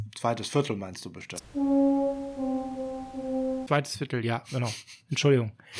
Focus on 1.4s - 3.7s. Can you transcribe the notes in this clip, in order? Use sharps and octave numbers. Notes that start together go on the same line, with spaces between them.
C#4
C4
C4
C4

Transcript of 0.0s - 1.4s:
Zweites Viertel meinst du bestimmt.